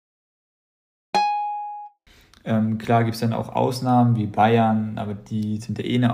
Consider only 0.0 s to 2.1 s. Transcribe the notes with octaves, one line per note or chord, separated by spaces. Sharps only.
G#5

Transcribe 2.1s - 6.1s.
ähm, klar gibt es dann auch Ausnahmen wie Bayern, aber die sind ja eh eine